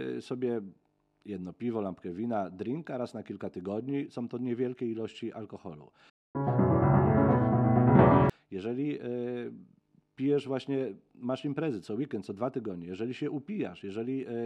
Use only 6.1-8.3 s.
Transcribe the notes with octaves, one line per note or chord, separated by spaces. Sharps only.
C#3 C#4
B2 B3
F#2 F#3
E2 E3
C#2 C#3
F#2 F#3
A2 A3
C#3 C#4
B2 B3
A2
B2
A2
B2
C#2 C#3
F#3
E2 E3
C#3 C#4